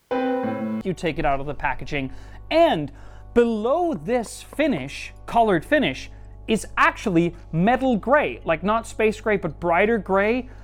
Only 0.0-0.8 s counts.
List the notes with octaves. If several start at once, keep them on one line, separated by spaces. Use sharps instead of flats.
C4 B4
A2